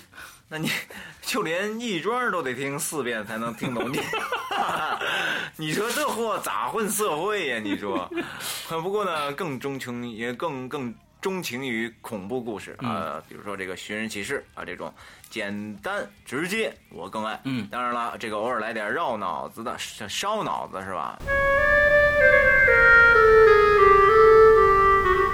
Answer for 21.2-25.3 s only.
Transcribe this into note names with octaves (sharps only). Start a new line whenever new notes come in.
C#5
D5
D5
C5
C#5
C5
A#4
A4
G#4
G4
A4
G4
F#4
G4